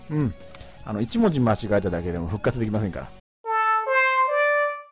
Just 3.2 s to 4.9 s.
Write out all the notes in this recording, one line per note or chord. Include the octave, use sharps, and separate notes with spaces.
A4
C5
D5